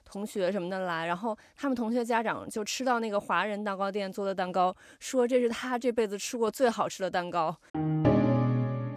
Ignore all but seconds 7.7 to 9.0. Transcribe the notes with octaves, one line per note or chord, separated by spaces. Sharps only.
D#3
B2 G#3 C#4 D4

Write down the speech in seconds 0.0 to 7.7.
同学什么的来，然后他们同学家长就吃到那个华人蛋糕店做的蛋糕，说这是他这辈子吃过最好吃的蛋糕，